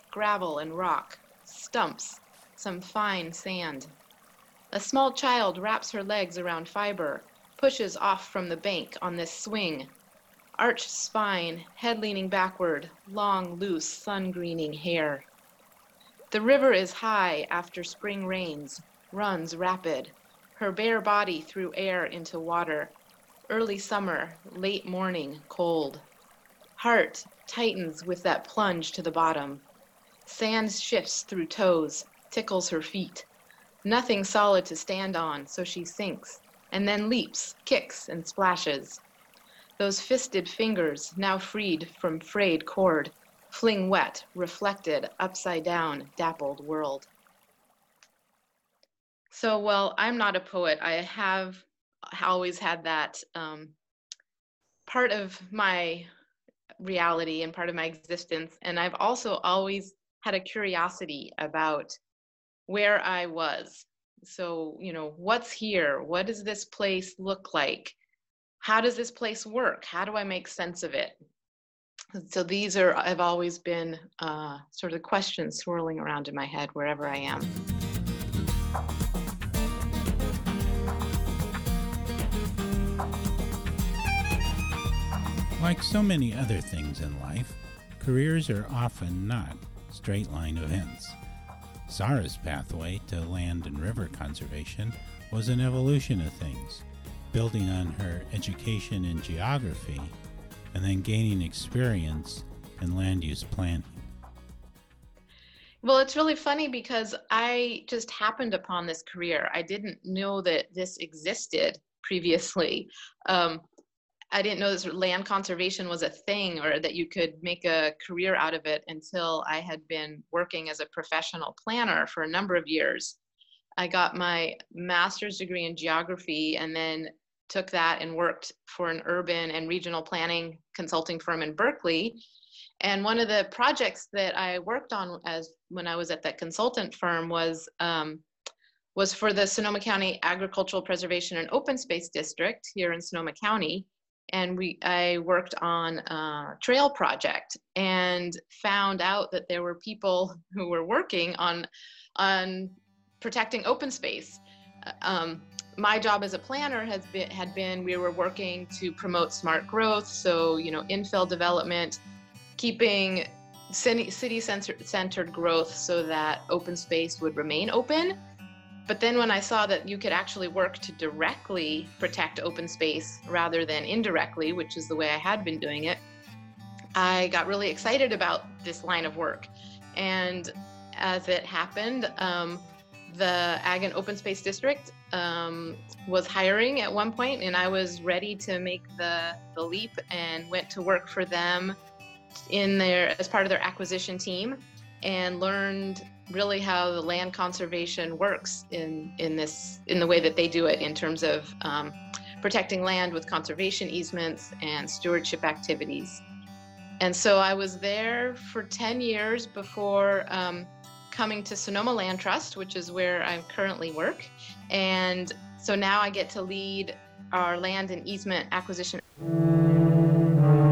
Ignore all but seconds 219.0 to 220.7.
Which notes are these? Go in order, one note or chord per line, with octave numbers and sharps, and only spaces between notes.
D3 E3
D3 D#3